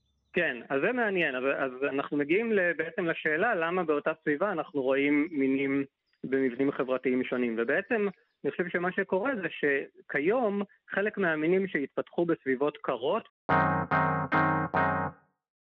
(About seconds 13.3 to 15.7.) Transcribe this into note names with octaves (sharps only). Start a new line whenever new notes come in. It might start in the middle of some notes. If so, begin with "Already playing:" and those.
F#2 D#3 G#3 C4 D#4
F#2 D#3 G#3 C4 D#4
F#2 D#3 G#3 C4 D#4
F#2 D#3 G#3 C4 D#4